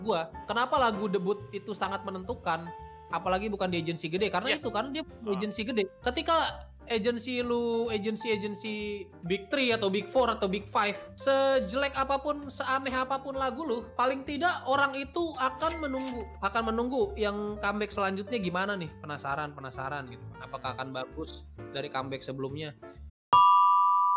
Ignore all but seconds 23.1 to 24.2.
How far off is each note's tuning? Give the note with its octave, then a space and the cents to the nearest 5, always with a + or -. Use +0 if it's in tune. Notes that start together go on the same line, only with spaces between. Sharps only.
B5 +0 D6 +0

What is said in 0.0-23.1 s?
gua kenapa lagu debut itu sangat menentukan apalagi bukan di agensi gede karena Yes. itu kan dia Ah. agensi gede ketika agensi lu agensi-agensi big three atau big four atau big five sejelek apa pun seaneh apa pun lagu lu paling tidak orang itu akan menunggu akan menunggu yang comeback selanjutnya gimana nih penasaran penasaran gitu apakah akan bagus dari comeback sebelumnya